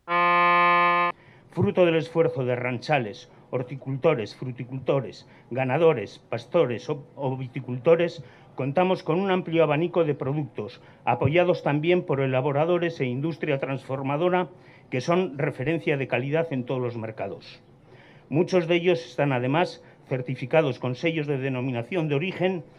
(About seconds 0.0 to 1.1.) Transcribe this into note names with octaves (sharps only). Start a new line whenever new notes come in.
F3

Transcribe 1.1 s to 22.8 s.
Fruto del esfuerzo de ranchales, horticultores, fruticultores, ganadores, pastores o, viticultores, contamos con un amplio abanico de productos, apoyados también por elaboradores e industria transformadora que son referencia de calidad en todos los mercados. Muchos de ellos están además certificados con sellos de denominación de origen